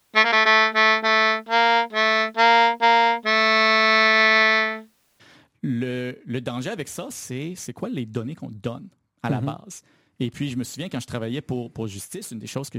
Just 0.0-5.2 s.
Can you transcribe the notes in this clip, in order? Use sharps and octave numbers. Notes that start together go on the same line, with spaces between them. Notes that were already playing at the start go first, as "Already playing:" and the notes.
A3
A#3
A3
A3
A3
A3
A#3
A3
A#3
A#3
A3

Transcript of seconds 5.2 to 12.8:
Le, le danger avec ça, c'est c'est quoi les données qu'on donne à la base? Et puis, je me souviens, quand je travaillais pour, pour Justice, une des choses que